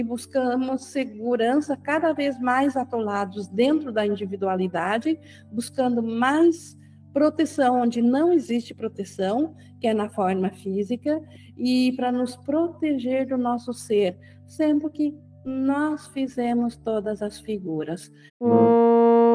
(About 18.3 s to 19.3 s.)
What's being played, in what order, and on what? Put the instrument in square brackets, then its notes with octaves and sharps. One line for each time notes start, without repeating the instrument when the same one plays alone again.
[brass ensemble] A2 F3 A#3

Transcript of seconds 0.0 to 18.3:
buscamos segurança cada vez mais atolados dentro da individualidade, buscando mais proteção onde não existe proteção, que é na forma física, e para nos proteger do nosso ser, sendo que nós fizemos todas as figuras,